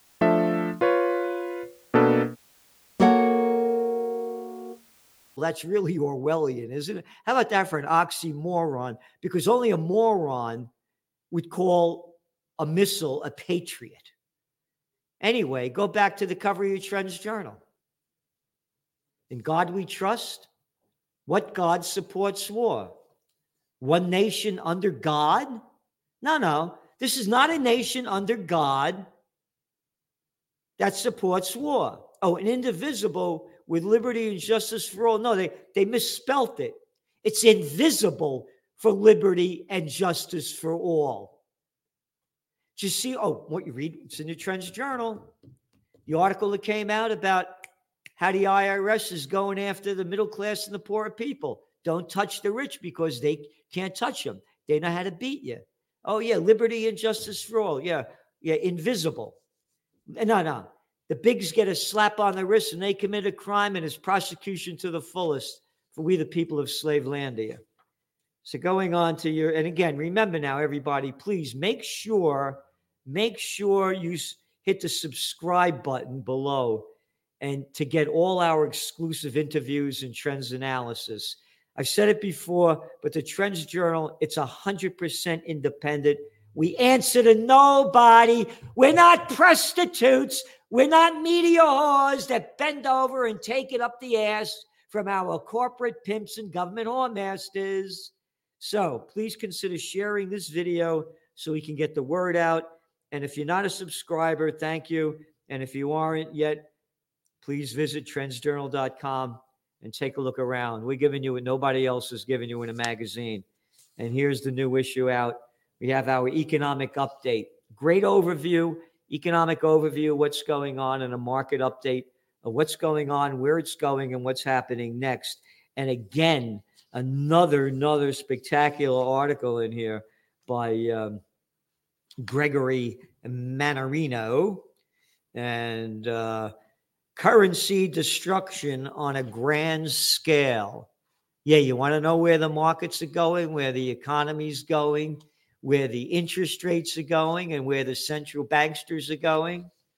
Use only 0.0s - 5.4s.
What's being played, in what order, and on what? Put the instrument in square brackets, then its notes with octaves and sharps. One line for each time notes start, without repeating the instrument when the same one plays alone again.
[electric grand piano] F3 A3 D4 A4 E5
F4 B4 C#5
B2 A#3 D4 A4 B4
[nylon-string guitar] A#3 F#4 A4 A#4 C#5 F#5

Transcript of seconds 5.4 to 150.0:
That's really Orwellian, isn't it? How about that for an oxymoron? Because only a moron would call a missile a patriot. Anyway, go back to the cover of your Trends Journal. In God we trust. What God supports war? One nation under God? No, no. This is not a nation under God that supports war. Oh, an indivisible with liberty and justice for all. No, they, they misspelt it. It's invisible for liberty and justice for all. Just see, oh, what you read, it's in the Trends Journal. The article that came out about how the IRS is going after the middle class and the poor people. Don't touch the rich because they can't touch them. They know how to beat you. Oh, yeah, liberty and justice for all. Yeah, yeah, invisible. No, no. The bigs get a slap on the wrist and they commit a crime and it's prosecution to the fullest for we, the people of slave land here. So going on to your, and again, remember now, everybody, please make sure, make sure you hit the subscribe button below and to get all our exclusive interviews and trends analysis. I've said it before, but the Trends Journal, it's 100% independent. We answer to nobody. We're not prostitutes. We're not media whores that bend over and take it up the ass from our corporate pimps and government whoremasters. So please consider sharing this video so we can get the word out. And if you're not a subscriber, thank you. And if you aren't yet, please visit trendsjournal.com and take a look around. We're giving you what nobody else is giving you in a magazine. And here's the new issue out. We have our economic update. Great overview economic overview, what's going on, and a market update of what's going on, where it's going, and what's happening next. And again, another another spectacular article in here by um, Gregory Mannarino and uh, currency destruction on a grand scale. Yeah, you want to know where the markets are going, where the economy's going where the interest rates are going and where the central banksters are going.